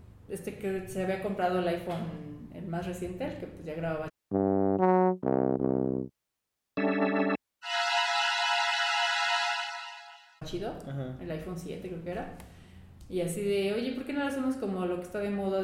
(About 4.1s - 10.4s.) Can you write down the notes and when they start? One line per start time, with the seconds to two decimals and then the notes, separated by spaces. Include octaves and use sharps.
4.32 G2
4.79 F#3
5.23 C2
5.59 C2
6.77 G3 C#4 D4 A4 E5
7.61 F5 G#5 A#5 B5 E6 F#6